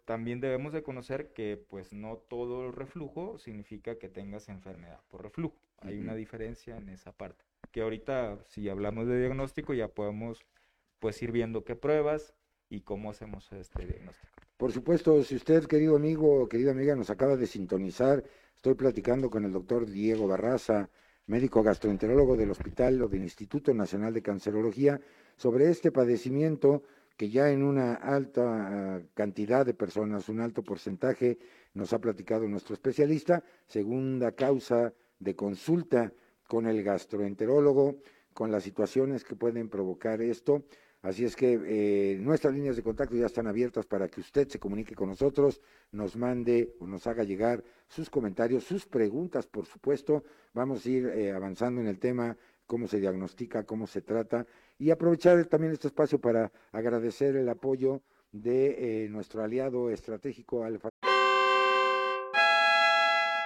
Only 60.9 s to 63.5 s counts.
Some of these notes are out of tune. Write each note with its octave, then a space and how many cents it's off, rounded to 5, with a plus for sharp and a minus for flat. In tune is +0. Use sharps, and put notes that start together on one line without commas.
G4 -25 C5 +0
E5 +30 G#5 +0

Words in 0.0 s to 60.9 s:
también debemos de conocer que pues no todo el reflujo significa que tengas enfermedad por reflujo. Hay una diferencia en esa parte. Que ahorita si hablamos de diagnóstico ya podemos pues ir viendo qué pruebas y cómo hacemos este diagnóstico. Por supuesto, si usted, querido amigo querida amiga, nos acaba de sintonizar, estoy platicando con el doctor Diego Barraza, médico gastroenterólogo del Hospital o del Instituto Nacional de Cancerología, sobre este padecimiento que ya en una alta ah, cantidad de personas, un alto porcentaje, nos ha platicado nuestro especialista, segunda causa de consulta con el gastroenterólogo, con las situaciones que pueden provocar esto. Así es que eh, nuestras líneas de contacto ya están abiertas para que usted se comunique con nosotros, nos mande o nos haga llegar sus comentarios, sus preguntas, por supuesto. Vamos a ir eh, avanzando en el tema cómo se diagnostica, cómo se trata, y aprovechar también este espacio para agradecer el apoyo de eh, nuestro aliado estratégico Alfa